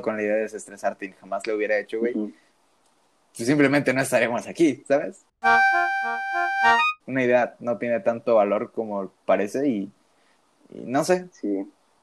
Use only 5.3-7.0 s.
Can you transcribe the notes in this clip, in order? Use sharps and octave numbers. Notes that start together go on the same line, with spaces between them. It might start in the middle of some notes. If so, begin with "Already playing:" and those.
A#3 G5
F4
A#3
F4
A#3 A#5
D#6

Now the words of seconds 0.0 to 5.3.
con la idea de desestresarte y jamás lo hubiera hecho, güey, pues simplemente no estaríamos aquí, ¿sabes?